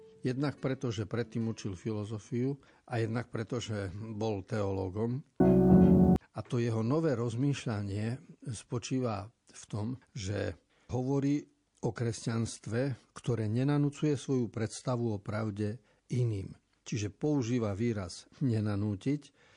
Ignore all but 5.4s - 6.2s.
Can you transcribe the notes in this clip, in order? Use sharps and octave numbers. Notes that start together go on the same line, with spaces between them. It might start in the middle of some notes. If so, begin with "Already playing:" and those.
Already playing: C2 C3 F#3 F#4 F#5
F1 D#2 C#3 F#3